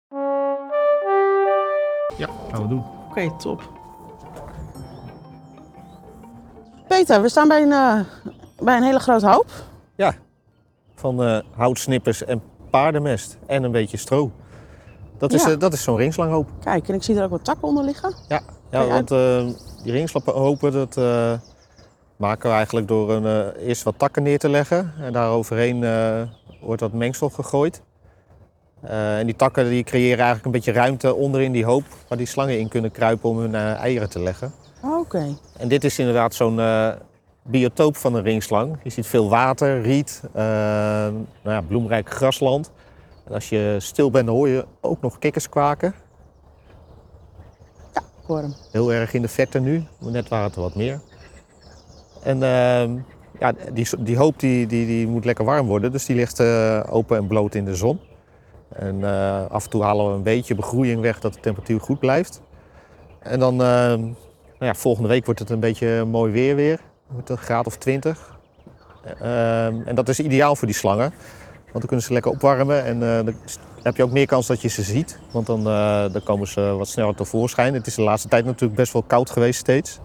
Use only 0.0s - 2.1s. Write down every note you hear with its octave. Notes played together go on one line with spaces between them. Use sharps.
C#4
D5
G4
D5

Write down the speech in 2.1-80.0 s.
Ja, gaan we doen. Oké, okay, top. Peter, we staan bij een, uh, bij een hele grote hoop. Ja, van uh, houtsnippers en paardenmest en een beetje stro. Dat is, ja. dat is zo'n ringslanghoop. Kijk, en ik zie er ook wat takken onder liggen. Ja, ja want die ringslanghopen, dat maken we eigenlijk door een, eerst wat takken neer te leggen. En daar overheen wordt dat mengsel gegooid. Uh, en die takken die creëren eigenlijk een beetje ruimte onderin die hoop waar die slangen in kunnen kruipen om hun uh, eieren te leggen. Oké. En dit is inderdaad zo'n uh, biotoop van een ringslang. Je ziet veel water, riet, nou ja, bloemrijk grasland. En als je stil bent, hoor je ook nog kikkers kwaken. Ja, warm. Heel erg in de vette nu. Net waren het er wat meer. En ehm, ja, die, die hoop die, die, die moet lekker warm worden. Dus die ligt eh, open en bloot in de zon. En eh, af en toe halen we een beetje begroeiing weg dat de temperatuur goed blijft. En dan, ehm, nou ja, volgende week wordt het een beetje mooi weer weer. Met een graad of 20. Ehm, en dat is ideaal voor die slangen. Want dan kunnen ze lekker opwarmen en eh, dan heb je ook meer kans dat je ze ziet. Want dan, eh, dan komen ze wat sneller tevoorschijn. Het is de laatste tijd natuurlijk best wel koud geweest steeds.